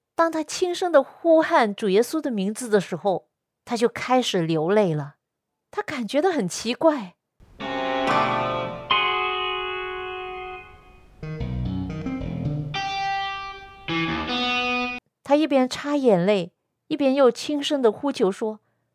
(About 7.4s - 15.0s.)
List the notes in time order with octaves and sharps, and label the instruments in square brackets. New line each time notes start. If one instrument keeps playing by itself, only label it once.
[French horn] C3 [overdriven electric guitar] C#4 F#4
[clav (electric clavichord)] B2 D3 [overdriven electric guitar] F3 [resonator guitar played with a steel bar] A3 D5
[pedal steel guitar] F#4 G#4 C6
[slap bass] D#3
B1
F#2
D#3
C4
E1
D3
[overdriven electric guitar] G4
E3
D#2
B3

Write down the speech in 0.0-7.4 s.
当他轻声的呼喊主耶稣的名字的时候，他就开始流泪了。他感觉到很奇怪，